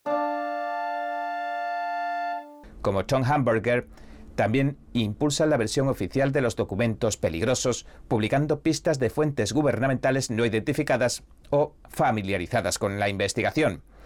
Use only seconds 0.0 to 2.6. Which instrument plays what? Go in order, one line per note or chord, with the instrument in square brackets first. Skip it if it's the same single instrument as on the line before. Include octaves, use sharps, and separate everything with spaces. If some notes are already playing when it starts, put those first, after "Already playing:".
[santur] D4 [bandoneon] F5 A5